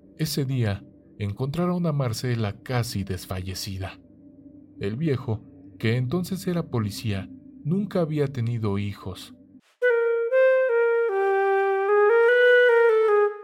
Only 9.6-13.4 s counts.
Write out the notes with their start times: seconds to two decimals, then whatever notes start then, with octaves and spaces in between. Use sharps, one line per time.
9.82 B4
9.90 A#4
10.30 C5
10.69 A#4
11.09 G4
11.89 G#4
12.10 A#4
12.28 B4
12.69 A#4
12.89 A4
13.08 G#4